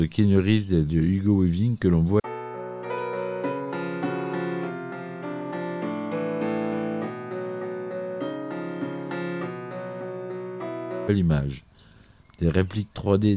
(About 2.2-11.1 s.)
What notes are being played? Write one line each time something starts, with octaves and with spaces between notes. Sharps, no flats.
B2 A4
F#3
B2 A#4
B4
A#4
F#3
C#3 B4
F3
C#3 F#4
F3
C3 F4
F3
C3 D4
D4
F3 D4
A2 D4
E3
A2
E3
B2
F#3
B2
F#3
C#3 D#4
F3
C#3
F3
B2
F#3
B2
F#3
B2 E4
F#3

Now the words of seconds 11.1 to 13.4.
à l'image. Des répliques 3D